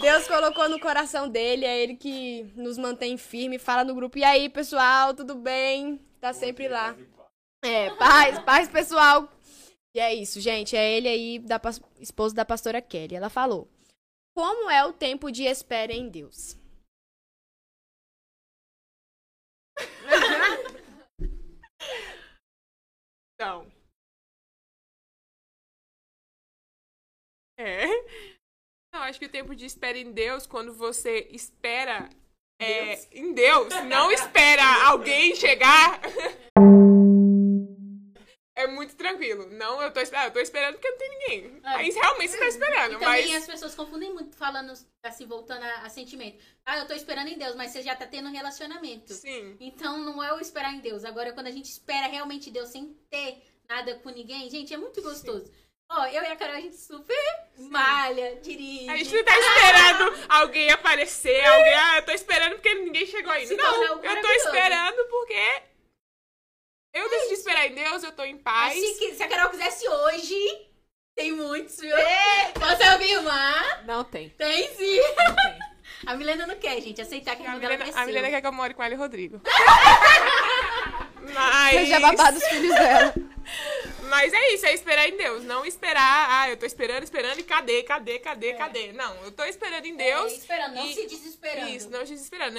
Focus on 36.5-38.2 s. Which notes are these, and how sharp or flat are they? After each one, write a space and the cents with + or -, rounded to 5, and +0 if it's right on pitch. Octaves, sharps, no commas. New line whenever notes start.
G3 +30